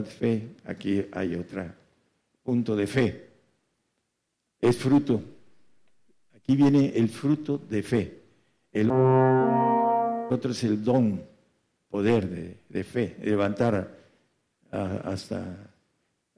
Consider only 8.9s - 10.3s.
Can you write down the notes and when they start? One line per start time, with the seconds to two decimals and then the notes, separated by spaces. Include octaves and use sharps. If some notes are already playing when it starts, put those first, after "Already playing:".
Already playing: C3
9.41 A#3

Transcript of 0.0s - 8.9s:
fe, aquí hay otro punto de fe. Es fruto. Aquí viene el fruto de fe. El